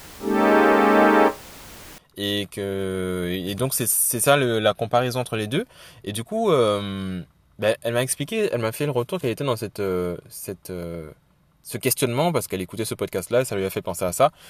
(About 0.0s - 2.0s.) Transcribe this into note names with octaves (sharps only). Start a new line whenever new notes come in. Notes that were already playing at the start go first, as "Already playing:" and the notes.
G#3 A#3 C#4 D#4 G4 A4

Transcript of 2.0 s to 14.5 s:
Et que et donc c'est c'est ça le, la comparaison entre les deux. Et du coup, euh, ben, elle m'a expliqué, elle m'a fait le retour qu'elle était dans cette, euh, cette, euh, ce questionnement parce qu'elle écoutait ce podcast-là, ça lui a fait penser à ça.